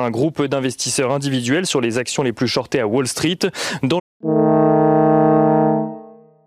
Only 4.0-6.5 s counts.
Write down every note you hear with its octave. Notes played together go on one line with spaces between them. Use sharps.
D#3 A3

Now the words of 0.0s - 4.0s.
un groupe d'investisseurs individuels sur les actions les plus shortées à Wall Street dans